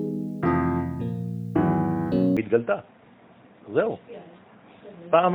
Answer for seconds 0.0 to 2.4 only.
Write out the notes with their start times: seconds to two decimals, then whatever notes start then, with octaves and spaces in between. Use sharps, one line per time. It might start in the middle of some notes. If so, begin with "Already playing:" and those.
Already playing: D#3 G3 B3 D#4 G#4
0.43 F2 C3 E3 F3 A3 C4 E4
0.99 A#2 F3 A#3
1.55 E2 G#2 D#3 E3 F#3
2.12 B2 F#3 A#3 C#4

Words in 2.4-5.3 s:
התגלתה. זהו. פעם